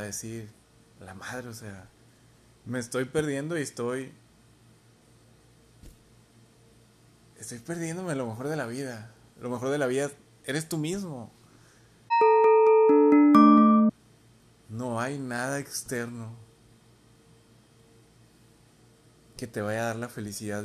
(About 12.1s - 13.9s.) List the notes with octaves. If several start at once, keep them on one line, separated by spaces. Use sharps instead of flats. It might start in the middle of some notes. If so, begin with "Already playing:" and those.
Already playing: A#5
A4
A4
A4
D4
D4
A3 D6
A3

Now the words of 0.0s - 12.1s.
decir, la madre, o sea, me estoy perdiendo y estoy... Estoy perdiéndome lo mejor de la vida. Lo mejor de la vida eres tú mismo.